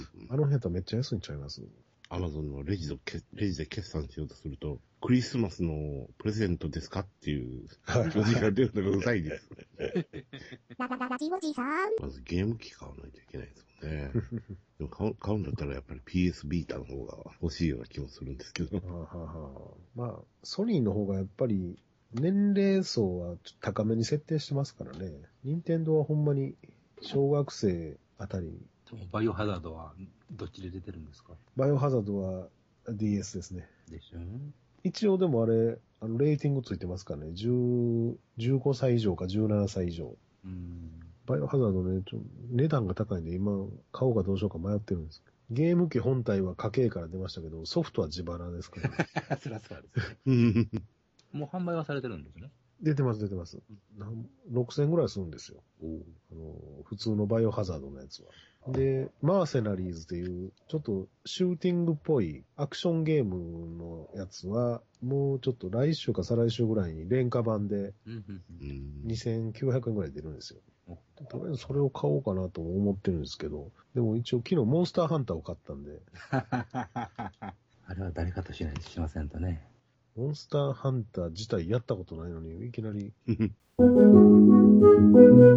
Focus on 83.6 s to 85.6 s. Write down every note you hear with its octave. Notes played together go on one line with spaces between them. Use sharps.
B3 B4
G#3 B4
G#2 F#4
G#2 F#4
B3 F#4
G#3
G#2 G#4
G#2
B3 B4
B2
B4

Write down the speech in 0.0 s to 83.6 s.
んうん。あの辺とはめっちゃ安いんちゃいます？アマゾンのレジレジで決算しようとすると、クリスマスのプレゼントですかっていう表示が出るのがうざいです。ララララジオジさん。まずゲーム機買わないといけないですもんね。でも買う買うんだったらやっぱり PS ビータの方が欲しいような気もするんですけど。はあはまあ、ソニーの方がやっぱり年齢層はちょっと高めに設定してますからね。任天堂はほんまに小学生あたりバイオハザードはどっちで出てるんですか？バイオハザードは DS ですね。でしょ？一応でもあれ、あの、レーティングついてますからね。10 15歳以上か17歳以上。うん。バイオハザードね、ちょ値段が高いんで今買おうかどうしようか迷ってるんです。ゲーム機本体は家計から出ましたけど、ソフトは自腹ですから、 そらそうですね。もう販売はされてるんですね？出てます出てます。なん6000ぐらいするんですよ。あの、普通のバイオハザードのやつは。で、マーセナリーズっていう、ちょっとシューティングっぽいアクションゲームのやつは、もうちょっと来週か再来週ぐらいに廉価版でうんうんうん2900円ぐらい出るんですよ。おとりあえずそれを買おうかなとも思ってるんですけど、でも一応昨日モンスターハンターを買ったんで、 あれは誰かとしないしませんとね。モンスターハンター自体やったことないのに、いきなり